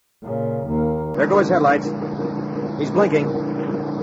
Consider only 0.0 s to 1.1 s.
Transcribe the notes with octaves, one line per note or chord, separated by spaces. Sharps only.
A#2 C#3
D#2 A#3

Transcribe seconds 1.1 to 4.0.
There go his headlights. He's blinking.